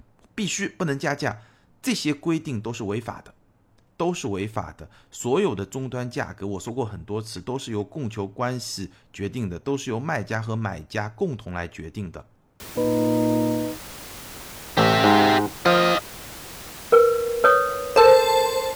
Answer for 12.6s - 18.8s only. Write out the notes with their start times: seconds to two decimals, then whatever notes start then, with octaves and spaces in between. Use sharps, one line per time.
12.77 A#2 D#4 B4
14.77 A1 G4 E5
15.04 G#2
15.66 F3 D#5 F5
16.92 A#4 B4
17.44 B4 C#5 D#6
17.96 A4 A#4 C5 A5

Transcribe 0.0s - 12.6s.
必须不能加价，这些规定都是违法的，都是违法的。所有的终端价格，我说过很多次，都是由供求关系决定的，都是由卖家和买家共同来决定的。